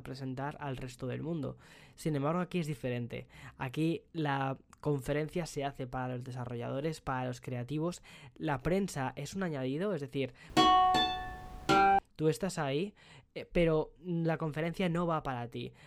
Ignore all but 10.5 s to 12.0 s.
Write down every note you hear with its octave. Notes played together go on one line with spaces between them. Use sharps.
F#4
A5
G3